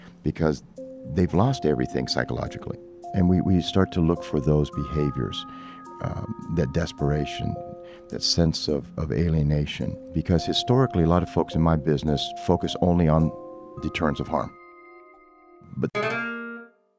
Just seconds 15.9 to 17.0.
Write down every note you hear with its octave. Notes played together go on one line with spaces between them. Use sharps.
G#3
A3
A#3